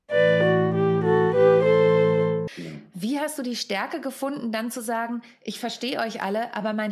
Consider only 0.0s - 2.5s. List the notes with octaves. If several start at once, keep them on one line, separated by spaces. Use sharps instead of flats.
A2 E3 B4 D5
F#4
G4
F#4 A4
A2 E3 G4 B4
A4 C5